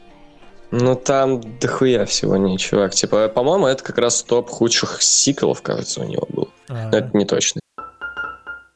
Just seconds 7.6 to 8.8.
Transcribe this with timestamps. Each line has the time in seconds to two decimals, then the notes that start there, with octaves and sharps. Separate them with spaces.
7.78 E6
8.01 F6
8.17 F6
8.24 E6
8.47 F6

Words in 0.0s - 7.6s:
Ну, там дохуя всего не, чувак. Типа, по-моему, это как раз топ худших сиквелов, кажется, у него был. А, Но это не точно,